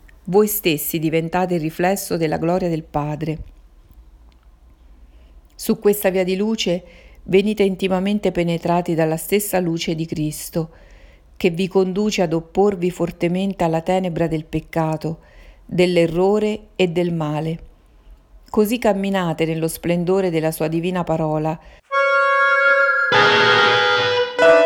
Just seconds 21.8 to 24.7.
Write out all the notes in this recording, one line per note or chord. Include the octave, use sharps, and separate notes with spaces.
C5 C#5 C#6 F6 G#6
G#4 A#4 B4 A5
D4 D#4 B4 C5 E5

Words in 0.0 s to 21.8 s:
voi stessi diventate il riflesso della gloria del Padre. Su questa via di luce venite intimamente penetrati dalla stessa luce di Cristo, che vi conduce ad opporvi fortemente alla tenebra del peccato, dell'errore e del male. Così camminate nello splendore della sua divina parola,